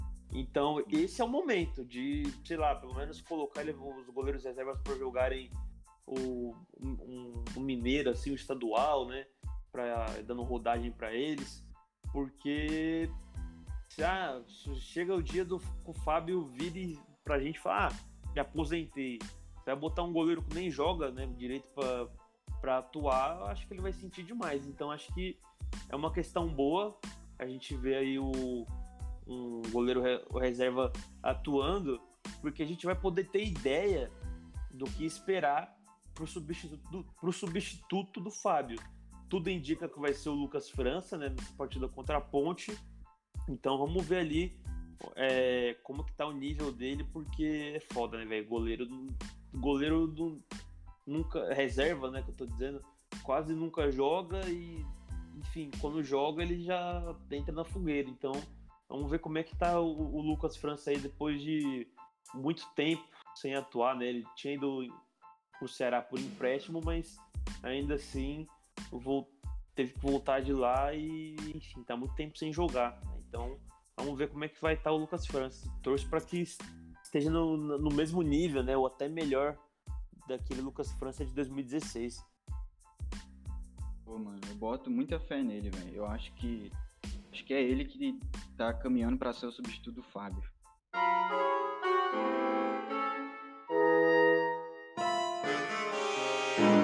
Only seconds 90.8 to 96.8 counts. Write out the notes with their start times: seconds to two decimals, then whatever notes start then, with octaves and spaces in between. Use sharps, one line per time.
90.94 F#3 F4 F5 A#5 B5
91.30 E4 G4 G#4 C#5
91.83 F#4 G4
92.13 A3 B3 C4 E4 G4 G#4
92.89 C#4 A4
93.70 E3 G#4 A#5
94.97 F4 E5 B5
95.44 D3 A3 B3 D4 G#4 D5
95.68 G#3 A3
95.92 C#4 D#4 G4
96.16 C3
96.57 F#2 A#2 G#3 A3 B3 D4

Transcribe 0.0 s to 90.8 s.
Então, esse é o momento de, sei lá, pelo menos colocar os goleiros reservas para jogarem o, um, um, mineiro, assim, o estadual, né, pra, dando rodagem para eles, porque ah, chega o dia do o Fábio vir para a gente falar, ah, me aposentei, vai botar um goleiro que nem joga né, direito para atuar, acho que ele vai sentir demais. Então acho que é uma questão boa a gente ver aí o, um goleiro re, reserva atuando, porque a gente vai poder ter ideia do que esperar para o substituto, pro substituto do Fábio. Tudo indica que vai ser o Lucas França, né, nessa partida contra a Ponte. Então vamos ver ali é, como que tá o nível dele, porque é foda, né, velho? Goleiro goleiro do, nunca reserva, né, que eu tô dizendo, quase nunca joga e enfim, quando joga ele já entra na fogueira. Então, vamos ver como é que tá o, o Lucas França aí depois de muito tempo sem atuar, né? Ele tinha ido o Ceará por empréstimo, mas ainda assim teve que voltar de lá e, enfim, tá muito tempo sem jogar. Né? Então, vamos ver como é que vai estar tá o Lucas França. Torço para que esteja no, no mesmo nível, né? Ou até melhor daquele Lucas França de 2016. Pô, mano, eu boto muita fé nele, velho. Eu acho que acho que é ele que tá caminhando para ser o substituto do Fábio.